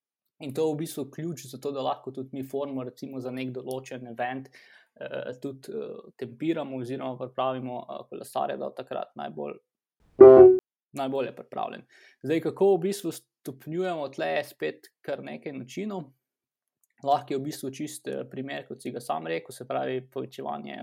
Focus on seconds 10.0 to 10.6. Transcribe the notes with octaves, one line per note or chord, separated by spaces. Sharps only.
C3 G4
F#4